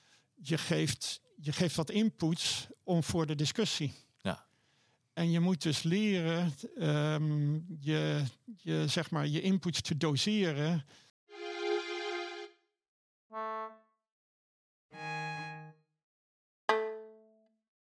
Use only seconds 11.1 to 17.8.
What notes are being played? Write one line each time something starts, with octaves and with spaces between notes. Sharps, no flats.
F4 G#4 F5 G5
A3
D#3 G#5
A3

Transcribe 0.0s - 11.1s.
je geeft, je geeft wat inputs om voor de discussie. En je moet dus leren um, je, je, zeg maar, je inputs te doseren.